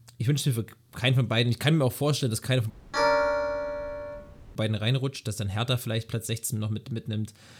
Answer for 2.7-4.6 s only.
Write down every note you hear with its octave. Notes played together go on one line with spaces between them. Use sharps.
C#4 D4 A#4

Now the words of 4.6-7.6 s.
beiden reinrutscht, dass dann Hertha vielleicht Platz 16 noch mit, mitnimmt.